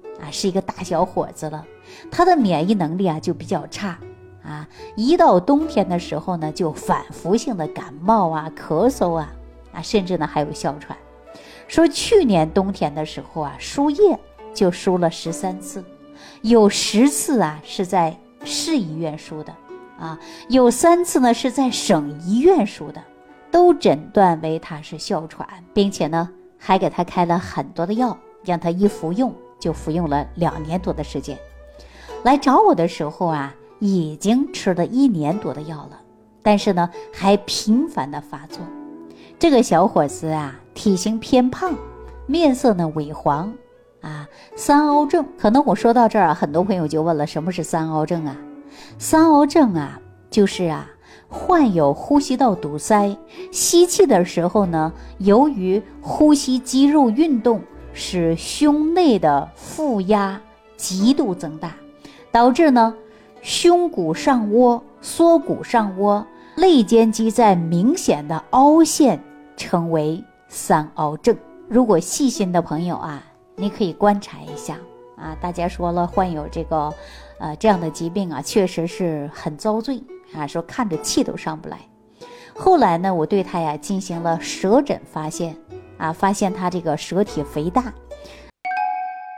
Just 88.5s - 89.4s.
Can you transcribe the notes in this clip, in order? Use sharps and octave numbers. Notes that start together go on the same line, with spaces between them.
F#5
G6
G#5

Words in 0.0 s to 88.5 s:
啊，是一个大小伙子了。他的免疫能力啊就比较差啊，一到冬天的时候呢，就反复性的感冒啊、咳嗽啊啊，甚至呢还有哮喘。说去年冬天的时候啊，输液就输了十三次，有十次啊是在市医院输的啊，有三次呢是在省医院输的。都诊断为他是哮喘，并且呢，还给他开了很多的药，让他一服用就服用了两年多的时间。来找我的时候啊，已经吃了一年多的药了，但是呢，还频繁的发作。这个小伙子啊，体型偏胖，面色呢萎黄，啊，三凹症。可能我说到这儿啊，很多朋友就问了，什么是三凹症啊？三凹症啊，就是啊。患有呼吸道堵塞，吸气的时候呢，由于呼吸肌肉运动，使胸内的负压极度增大，导致呢胸骨上窝、缩骨上窝、肋间肌在明显的凹陷，称为三凹症。如果细心的朋友啊，你可以观察一下啊，大家说了患有这个，呃这样的疾病啊，确实是很遭罪。啊，说看着气都上不来。后来呢，我对他呀进行了舌诊，发现啊，发现他这个舌体肥大，